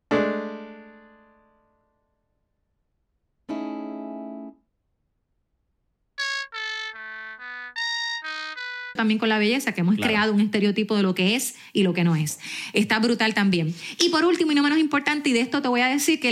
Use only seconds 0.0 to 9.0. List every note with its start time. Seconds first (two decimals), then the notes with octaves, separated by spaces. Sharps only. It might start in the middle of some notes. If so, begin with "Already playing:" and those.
0.11 G#3 A3 D4
3.49 A3 C#4 D#4 E4 G#4
6.18 C#5
6.54 A4
6.94 A3
7.39 B3
7.76 A#5
8.23 D#4
8.56 B4